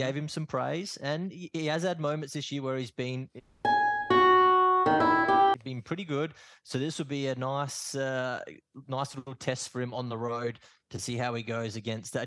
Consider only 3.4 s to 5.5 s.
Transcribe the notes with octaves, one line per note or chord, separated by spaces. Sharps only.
G#5
F#4
D#3
E4
G4